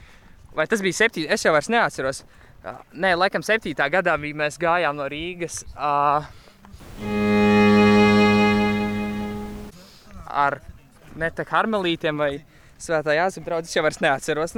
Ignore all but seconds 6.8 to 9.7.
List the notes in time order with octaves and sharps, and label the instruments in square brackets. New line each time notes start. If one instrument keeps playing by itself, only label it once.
[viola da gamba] G#2 G#4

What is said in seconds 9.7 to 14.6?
ar netek harmelītiem vai Svētā Jāzep draugs. Es jau vairs neatceros.